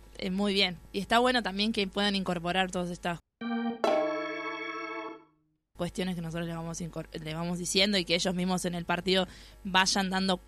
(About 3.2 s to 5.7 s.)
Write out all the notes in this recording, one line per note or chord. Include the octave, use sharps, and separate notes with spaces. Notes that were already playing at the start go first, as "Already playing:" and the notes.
A#3 G5
D#3 E4 A4 E5 C#6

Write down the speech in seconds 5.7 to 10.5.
cuestiones que nosotros les vamos, incor- les vamos diciendo y que ellos mismos en el partido vayan dando,